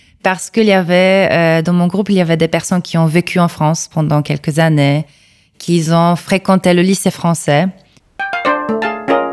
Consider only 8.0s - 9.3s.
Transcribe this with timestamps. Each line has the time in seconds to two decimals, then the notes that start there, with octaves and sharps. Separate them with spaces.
8.20 G5
8.33 F5
8.45 D4 C5 D5
8.69 A3
8.82 G#4 F5 A5
9.08 C#4 F4 G#4 A#4 D#5